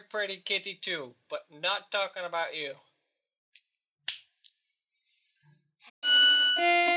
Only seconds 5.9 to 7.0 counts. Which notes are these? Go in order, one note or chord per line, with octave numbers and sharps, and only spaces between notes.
F#6
F4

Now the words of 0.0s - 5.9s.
pretty kitty too, but not talking about you.